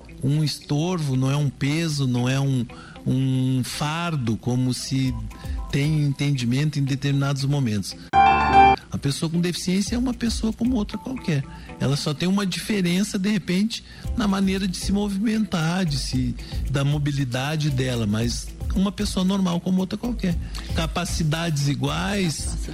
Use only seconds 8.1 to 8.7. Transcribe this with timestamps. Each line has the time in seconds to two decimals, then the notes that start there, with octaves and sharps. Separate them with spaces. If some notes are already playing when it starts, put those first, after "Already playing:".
8.13 D2 G5
8.26 D2 A5
8.41 A5
8.49 C3 G5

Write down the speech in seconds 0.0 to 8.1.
um estorvo, não é um peso, não é um, um fardo, como se tem entendimento em determinados momentos.